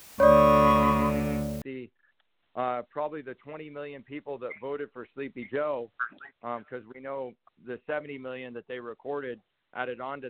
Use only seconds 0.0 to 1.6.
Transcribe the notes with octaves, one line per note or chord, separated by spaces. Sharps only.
D2 D3 C#5 D5 B5 C#6 D#6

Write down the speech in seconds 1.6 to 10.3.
the uh, probably the 20 million people that voted for Sleepy Joe, because we know the 70 million that they recorded added onto